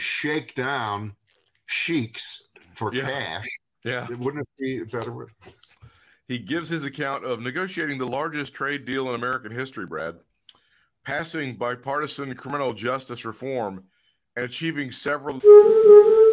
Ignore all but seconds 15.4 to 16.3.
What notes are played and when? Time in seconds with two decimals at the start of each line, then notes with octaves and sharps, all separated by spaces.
15.45 G#4
15.64 A4
15.85 G#4
16.05 A4